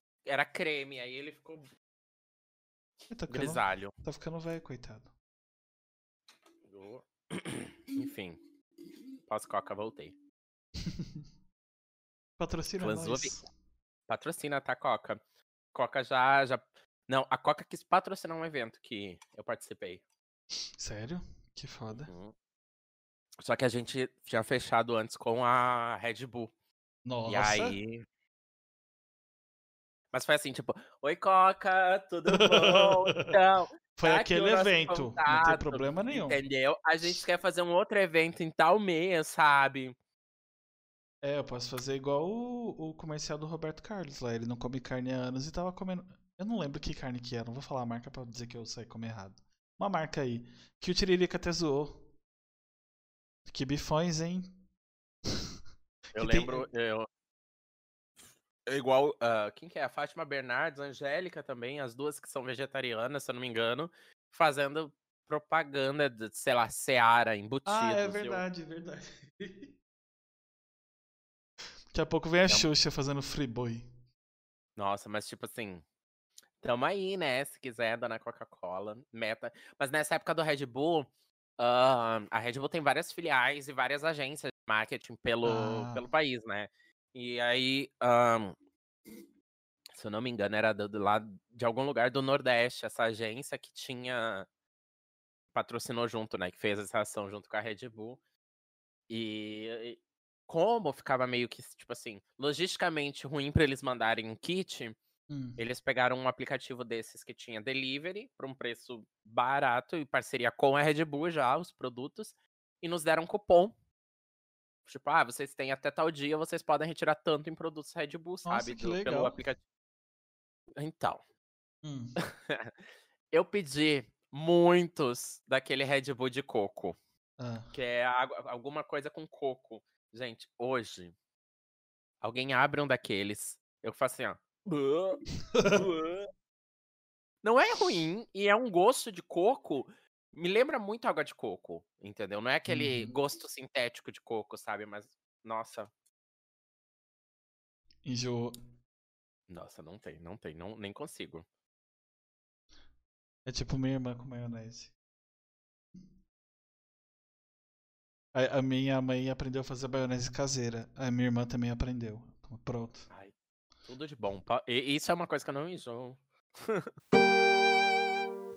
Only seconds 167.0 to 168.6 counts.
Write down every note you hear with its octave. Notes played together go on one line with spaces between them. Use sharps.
G3 A#3 G5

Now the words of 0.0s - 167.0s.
era creme, aí ele ficou Ele Tá ficando, grisalho. tá ficando velho, coitado. Do- Enfim. Pós-coca, voltei. Patrocina Fãs nós. Patrocina, tá, Coca? Coca já, já. Não, a Coca quis patrocinar um evento que eu participei. Sério? Que foda. Uhum. Só que a gente tinha fechado antes com a Red Bull. Nossa. E aí. Mas foi assim, tipo, oi Coca, tudo bom? Então, Foi tá aquele evento. Não tem contato, problema nenhum. entendeu? A gente quer fazer um outro evento em tal mês, sabe? É, eu posso fazer igual o, o comercial do Roberto Carlos lá. Ele não come carne há anos e tava comendo. Eu não lembro que carne que era, não vou falar a marca pra dizer que eu saí comer errado. Uma marca aí. Que o Tiririca até zoou. Que bifões, hein? Eu Que tem- lembro, eu. é Igual, ah, quem que é? A Fátima Bernardes, a Angélica também, as duas que são vegetarianas, se eu não me engano, fazendo propaganda de, sei lá, Seara, embutidos. Ah, é eu- verdade, é verdade. Daqui a pouco vem a. Xuxa fazendo Friboi. Nossa, mas tipo assim, tamo aí, né? Se quiser, dona Coca-Cola, meta. Mas nessa época do Red Bull, ah, a Red Bull tem várias filiais e várias agências de marketing pelo, Ah. pelo país, né? E aí, ah, se eu não me engano, era do, do lado de algum lugar do Nordeste, essa agência que tinha patrocinou junto, né? Que fez essa ação junto com a Red Bull. E e como ficava meio que, tipo assim, logisticamente ruim pra eles mandarem um kit, Hum. eles pegaram um aplicativo desses que tinha delivery por um preço barato e parceria com a Red Bull já, os produtos, e nos deram cupom. Tipo, ah, vocês têm até tal dia, vocês podem retirar tanto em produtos Red Bull, sabe? que do- legal. Pelo aplicativo. Então, Hum. eu pedi muitos daquele Red Bull de coco, Ah. que é água- alguma coisa com coco. Gente, hoje, alguém abre um daqueles, eu faço assim, ó. Não é ruim e é um gosto de coco. Me lembra muito água de coco, entendeu? Não é aquele Uhum. gosto sintético de coco, sabe? Mas, nossa, Enjoou. nossa, não tem, não tem, não, nem consigo. É tipo minha irmã com maionese. A, a minha mãe aprendeu a fazer maionese caseira. A minha irmã também aprendeu. Pronto. Ai, tudo de bom. E- Isso é uma coisa que eu não enjoo.